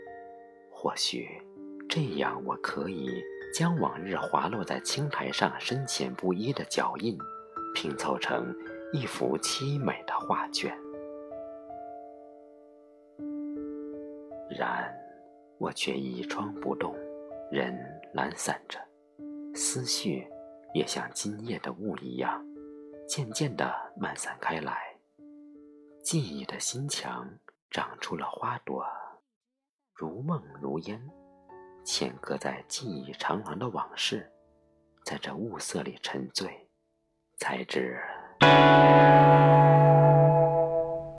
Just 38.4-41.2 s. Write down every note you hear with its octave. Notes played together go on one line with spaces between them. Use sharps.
D3 E3 C#4 F#4 B4 G#5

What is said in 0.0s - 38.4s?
或许，这样我可以将往日滑落在青苔上深浅不一的脚印，拼凑成一幅凄美的画卷。然，我却倚窗不动，人懒散着，思绪也像今夜的雾一样，渐渐地漫散开来。记忆的心墙长出了花朵，如梦如烟，嵌搁在记忆长廊的往事，在这雾色里沉醉，才知